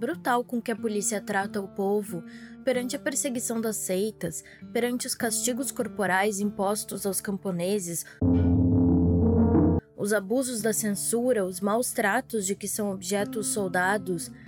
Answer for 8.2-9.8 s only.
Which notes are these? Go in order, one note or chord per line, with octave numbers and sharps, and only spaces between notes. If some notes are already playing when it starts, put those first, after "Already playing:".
F2
F2
F2
F2
E3
F2
A#3
A#3
E3